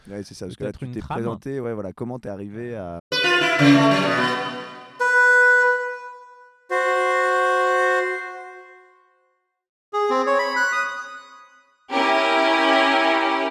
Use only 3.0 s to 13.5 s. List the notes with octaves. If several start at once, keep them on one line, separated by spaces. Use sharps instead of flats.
B4
F4
E4
C#3
A3
F#3
B2
B3
B4
F#4 C5
G#4
C4
C#5
B5
F#6
D#6
C#4 E4 G4 A#4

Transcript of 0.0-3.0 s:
oui. Ouais, c'est ça, parce que là, tu t'es présenté, ouais, voilà, comment t'es arrivé à...